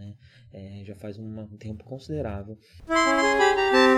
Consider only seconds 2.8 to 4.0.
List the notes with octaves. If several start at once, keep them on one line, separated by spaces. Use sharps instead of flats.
E4
C6
C#4
C6
G#4
G4 B5
G4 A#5
C4 A5